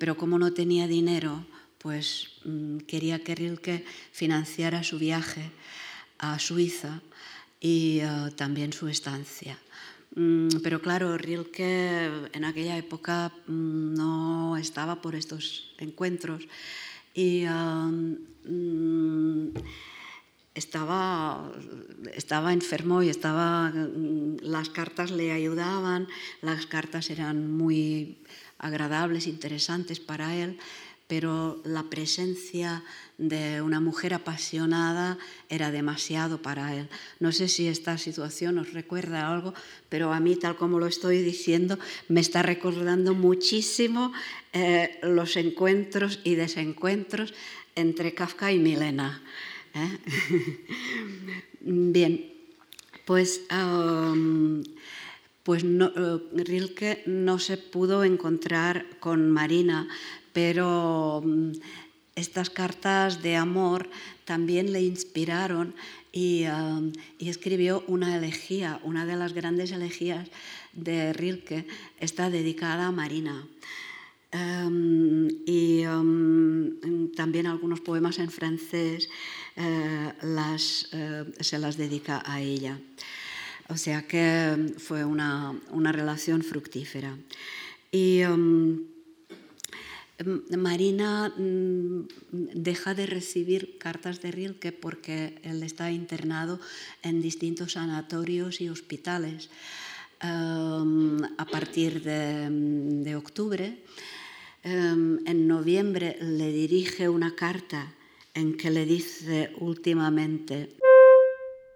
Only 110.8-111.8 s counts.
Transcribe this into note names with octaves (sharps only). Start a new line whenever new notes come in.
C5